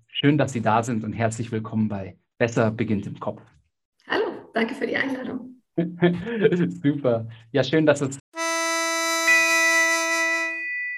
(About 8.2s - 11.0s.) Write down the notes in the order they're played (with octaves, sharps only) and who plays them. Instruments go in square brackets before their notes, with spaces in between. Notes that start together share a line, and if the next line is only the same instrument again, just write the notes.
[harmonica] E4
[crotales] B6 D#7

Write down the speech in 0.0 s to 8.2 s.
schön, dass Sie da sind und herzlich willkommen bei Besser beginnt im Kopf. Hallo, danke für die Einladung. Super. Ja, schön, dass es